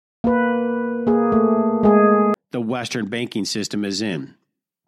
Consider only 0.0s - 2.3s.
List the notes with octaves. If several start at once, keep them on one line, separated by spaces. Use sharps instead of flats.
A#3 B4
A#3 G#4
A3
G#3 G#4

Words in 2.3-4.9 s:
the Western banking system is in.